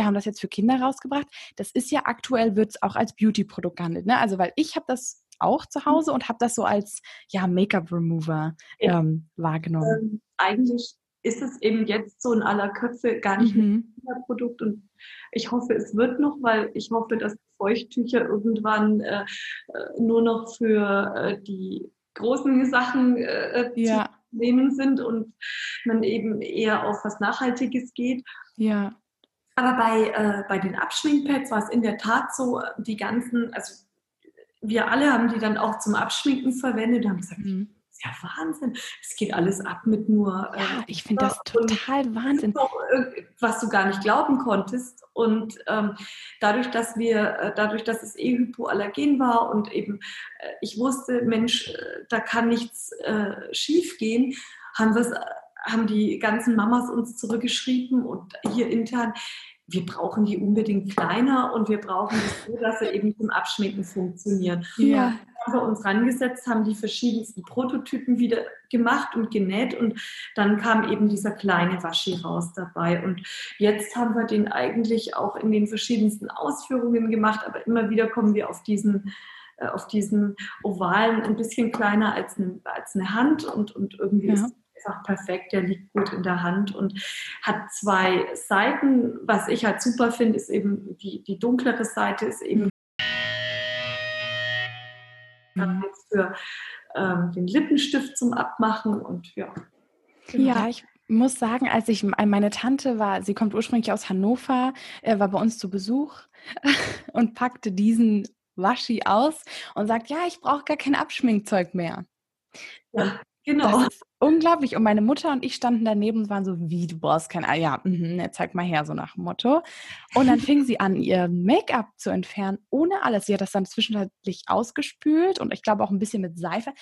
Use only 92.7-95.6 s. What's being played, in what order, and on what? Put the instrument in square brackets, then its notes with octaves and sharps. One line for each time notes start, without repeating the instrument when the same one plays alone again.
[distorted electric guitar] D#5 F#5